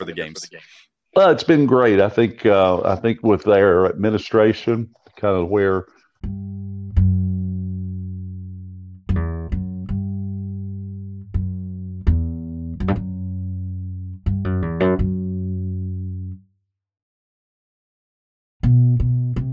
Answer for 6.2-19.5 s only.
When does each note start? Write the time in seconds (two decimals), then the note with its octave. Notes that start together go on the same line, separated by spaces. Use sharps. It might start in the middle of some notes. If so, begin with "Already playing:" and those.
6.24 G2
6.96 F#2
9.09 F#2
9.15 E2
9.52 F#2
9.89 G2
11.34 F#2
12.07 E2
12.80 F#2
12.88 G2
12.96 F#2
14.26 G2
14.44 F#2
14.62 E2
14.80 F#2
14.99 F#2
18.63 B2
19.00 B2
19.36 C3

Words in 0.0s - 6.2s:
the games? Well, it's been great. I think uh, I think with their administration, kind of where